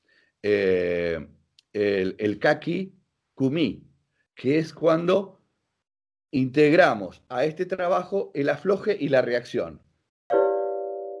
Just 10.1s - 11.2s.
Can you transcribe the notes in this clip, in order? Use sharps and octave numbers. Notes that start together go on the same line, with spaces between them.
E4 G4 B4 C#5 D5 F5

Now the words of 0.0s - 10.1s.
eh, el, el kaki kumi, que es cuando integramos a este trabajo el afloje y la reacción.